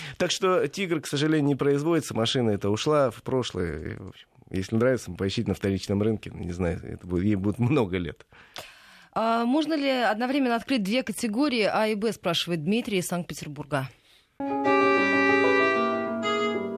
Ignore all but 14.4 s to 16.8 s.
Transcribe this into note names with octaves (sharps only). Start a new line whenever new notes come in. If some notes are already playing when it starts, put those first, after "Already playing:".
Already playing: C#4
G#4
C#4 G4
C#4
G3
C#4
G#4
B4
E4
A#3
E4
A#3
A#3 G#4
A#3
G3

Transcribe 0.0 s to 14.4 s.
Так что тигр, к сожалению, не производится. Машина эта ушла в прошлое. Если нравится, поищите на вторичном рынке. Не знаю, это будет, ей будет много лет. А можно ли одновременно открыть две категории А и Б, спрашивает Дмитрий из Санкт-Петербурга.